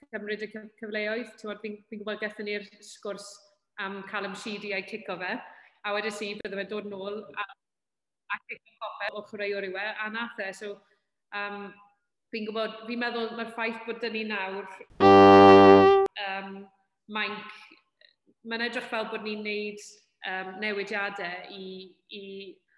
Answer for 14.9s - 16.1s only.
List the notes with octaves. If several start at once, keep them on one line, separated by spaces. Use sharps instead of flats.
G2 G4